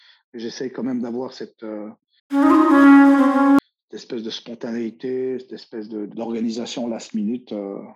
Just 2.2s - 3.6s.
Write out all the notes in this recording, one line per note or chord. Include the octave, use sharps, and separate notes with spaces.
C#4
D#4
F4
D#4
C#4
C#4
C4
C#4